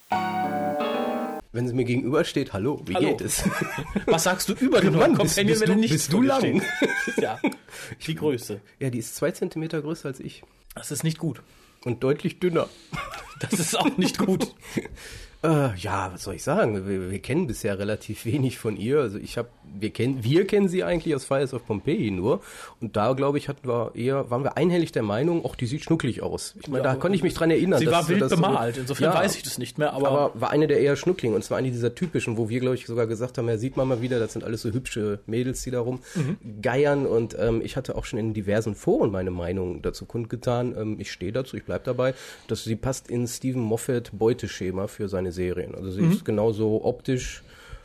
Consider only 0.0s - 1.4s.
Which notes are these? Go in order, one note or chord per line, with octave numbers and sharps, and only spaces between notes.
G#2 F3 F#5 A#5 C#6
D3 C#4 D4
G#3 A#3 A4 C#5 D#6
D#3 B3 D#7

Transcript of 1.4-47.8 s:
Wenn sie mir gegenübersteht, hallo, wie Hallo. geht es? Was sagst du über den Mann, bist- bist du- nicht bist du lang? ja, die Größe. ja, die ist zwei Zentimeter größer als ich. Das ist nicht gut. Und deutlich dünner. Das ist auch nicht gut. Äh, ja, was soll ich sagen? Wir, wir kennen bisher relativ wenig von ihr. Also ich habe, wir kennen, wir kennen sie eigentlich aus Fires of Pompeii nur. Und da glaube ich, hatten wir eher, waren wir einhellig der Meinung, auch die sieht schnucklig aus. Ich meine, Ja, da konnte ich mich dran erinnern. Sie war wild so- bemalt, insofern Ja, weiß ich das nicht mehr, aber, Aber war eine der eher schnuckligen und zwar eine dieser typischen, wo wir, glaube ich, sogar gesagt haben, ja, sieht man mal wieder, das sind alles so hübsche Mädels, die da rum Mhm. geiern und ähm, ich hatte auch schon in diversen Foren meine Meinung dazu kundgetan. Ähm, ich stehe dazu, ich bleib dabei, dass sie passt in Steven Moffat Beuteschema für seine Serien. Also sie ist genauso optisch